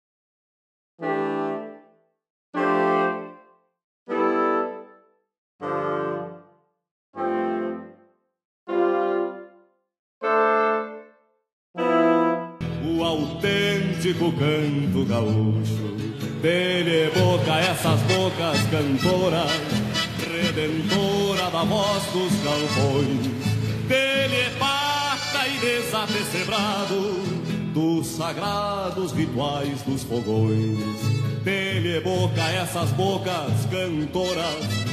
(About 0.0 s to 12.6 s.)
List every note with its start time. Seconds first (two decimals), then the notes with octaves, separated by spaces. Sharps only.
1.00 E3 A3 D4 G4
2.54 F3 A3 D4 G4 C5
4.08 G3 B3 E4 A4
5.61 G2 D3 F3
7.15 G2 F3 A3 C4
8.68 G3 C4 F4
10.22 A3 D4 A4 C5
11.76 F3 B3 E4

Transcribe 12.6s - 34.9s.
o autêntico canto gaúcho. Dele boca essas bocas cantoras, redentora da voz dos galpões. Dele pata e desatecebrado dos sagrados rituais dos fogões. Dele boca essas bocas cantoras,